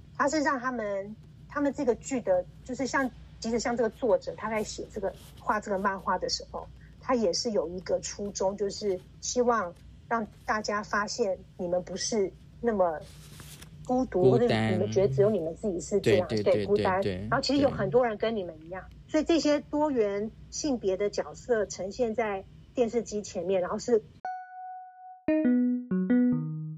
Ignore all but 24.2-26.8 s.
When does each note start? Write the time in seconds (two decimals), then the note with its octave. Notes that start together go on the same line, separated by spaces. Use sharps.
24.25 F#5
25.28 D#4
25.45 B3
25.91 F#3
26.10 B3
26.32 D#3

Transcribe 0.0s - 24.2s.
他是让他们他们这个剧的，就是像即使像这个作者他在写这个画这个漫画的时候，他也是有一个初衷，就是希望让大家发现你们不是那么孤独，或者你们觉得只有你们自己是这样，对对对孤单。然后其实有很多人跟你们一样，所以这些多元性别的角色呈现在电视机前面，然后是